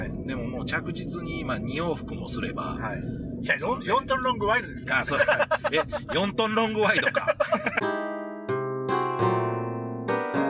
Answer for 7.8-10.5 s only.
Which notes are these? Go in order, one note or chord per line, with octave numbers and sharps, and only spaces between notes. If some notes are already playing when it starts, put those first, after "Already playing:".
G#3 D#4 E4 G4
C3
C4 E4 F#4 G#4
A#2 F#3 A3 C4
B3 D4 G4 A#4
C#3 G#3 A#3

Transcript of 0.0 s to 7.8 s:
はい。でももう着実に、まあ2往復もすれば、はい。いや、4, 4トンロングワイドですかあ、そう、え、4トンロングワイドか。